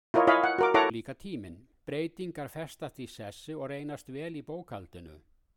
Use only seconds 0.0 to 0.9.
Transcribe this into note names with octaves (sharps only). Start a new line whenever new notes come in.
E4 F4 A#4 C#5 D#5
E4 C#5 D#5 F5 G#5 B5
F#5
F#4 A#4 D6
E4 A4 C#5 F#5 A#5 D6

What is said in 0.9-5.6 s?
líka tíminn. Breytingar festast í sessi og reynast vel í bókaldinu.